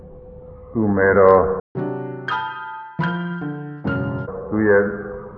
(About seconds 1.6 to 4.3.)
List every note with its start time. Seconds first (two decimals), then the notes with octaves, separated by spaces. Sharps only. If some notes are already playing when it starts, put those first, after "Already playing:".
1.75 C3 F#3 D4
2.28 A5 B5 D#6 F6 G6
2.99 F3 B5 F6 G6
3.41 D3
3.84 E1 F#2 C#3 F6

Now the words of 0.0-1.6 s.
သူ့မဲတော်